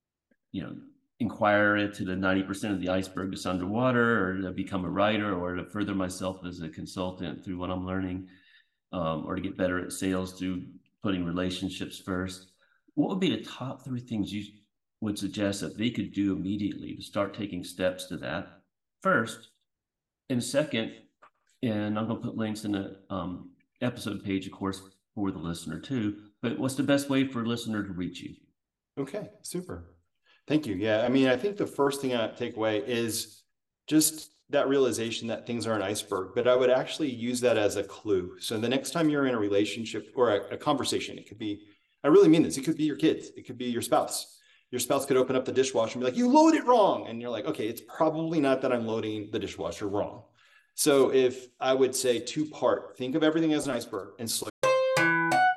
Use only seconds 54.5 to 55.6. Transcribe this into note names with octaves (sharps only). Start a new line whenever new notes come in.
C5
E3
F#5